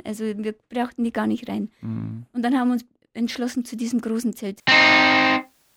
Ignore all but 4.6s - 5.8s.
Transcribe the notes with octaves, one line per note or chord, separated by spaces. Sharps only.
C4 D#4